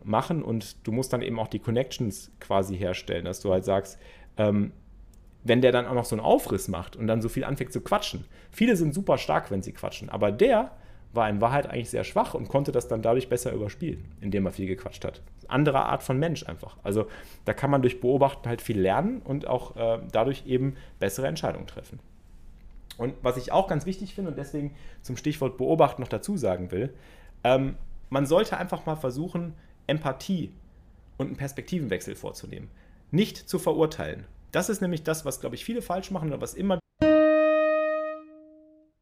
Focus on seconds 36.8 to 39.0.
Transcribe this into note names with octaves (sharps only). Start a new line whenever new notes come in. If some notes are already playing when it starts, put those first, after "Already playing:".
D#4 D#5